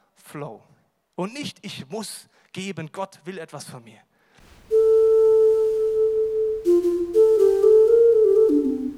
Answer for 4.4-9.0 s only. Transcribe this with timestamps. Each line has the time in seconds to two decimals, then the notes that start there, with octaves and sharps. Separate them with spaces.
4.71 A4
6.66 F4
6.83 F4
7.14 A4
7.39 G4
7.63 A4
7.88 A#4
8.13 A4
8.25 G4
8.36 A4
8.49 D4
8.61 D4
8.65 C4